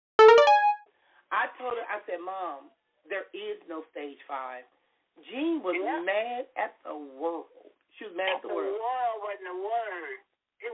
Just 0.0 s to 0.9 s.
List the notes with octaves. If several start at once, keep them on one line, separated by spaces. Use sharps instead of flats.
A4
A#4
D5
G#5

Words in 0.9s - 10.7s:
I told her, I said, Mom, there is no stage five. Jean was Yeah. mad at the world. She was mad at the the world. world wasn't a word. It